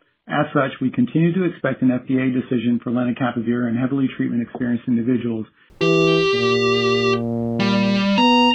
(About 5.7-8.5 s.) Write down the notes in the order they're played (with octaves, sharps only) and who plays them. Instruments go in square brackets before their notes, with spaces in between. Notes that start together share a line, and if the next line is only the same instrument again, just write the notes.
[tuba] E3 [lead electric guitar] G4
[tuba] A#2
[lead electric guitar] G3
[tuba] B3 [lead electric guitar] A#5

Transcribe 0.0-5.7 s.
As such, we continue to expect an FDA decision for lenacapavir in heavily treatment-experienced individuals